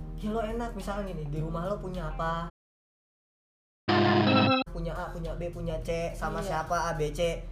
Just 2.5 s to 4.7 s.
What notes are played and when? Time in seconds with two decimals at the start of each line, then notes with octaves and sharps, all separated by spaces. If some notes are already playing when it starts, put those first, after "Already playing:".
3.89 C2 G#2 F4
4.27 C4 E6